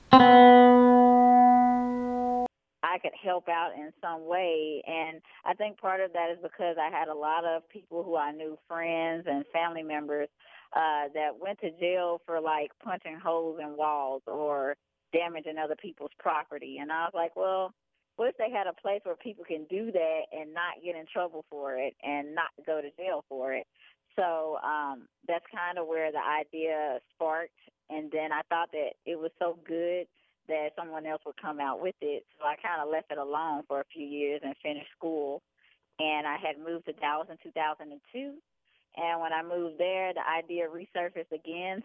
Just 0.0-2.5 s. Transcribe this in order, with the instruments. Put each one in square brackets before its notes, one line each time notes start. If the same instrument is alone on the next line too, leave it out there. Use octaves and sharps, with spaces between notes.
[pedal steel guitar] C4
B3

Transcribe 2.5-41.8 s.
I could help out in some way. And I think part of that is because I had a lot of people who I knew, friends and family members, uh, that went to jail for like punching holes in walls or damaging other people's property. And I was like, well, what if they had a place where people can do that and not get in trouble for it and not go to jail for it? So um, that's kind of where the idea sparked. And then I thought that it was so good that someone else would come out with it. So I kind of left it alone for a few years and finished school. And I had moved to Dallas in 2002. And when I moved there, the idea resurfaced again.